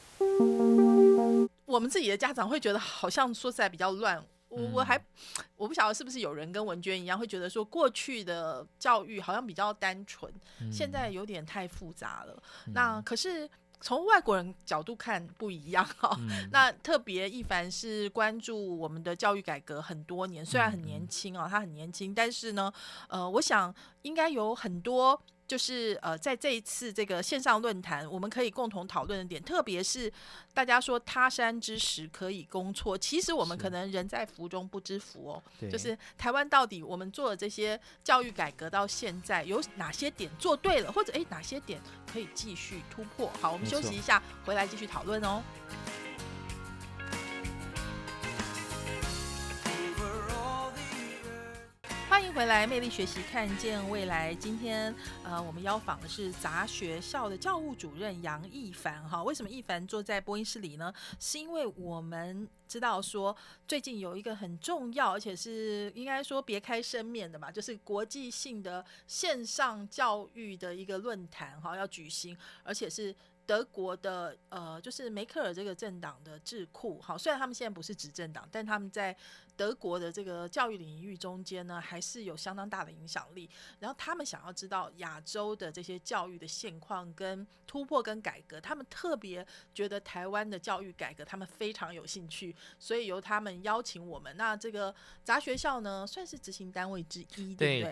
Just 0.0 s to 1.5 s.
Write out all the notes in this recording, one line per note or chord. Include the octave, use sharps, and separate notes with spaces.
G4
A#3
A#3
G4
G4
A#3